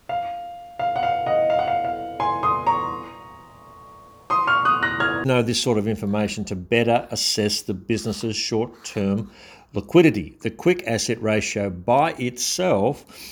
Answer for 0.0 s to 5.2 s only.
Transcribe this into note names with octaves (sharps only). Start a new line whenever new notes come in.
F5
F5
F#5
F5
D#5 F#5
F5
F#5
F5
F5
G#5 C6
C6 D#6
A#5 C#6
C6 D#6
C#6 F6
D#6 F#6
F#6 A#6
F6 G#6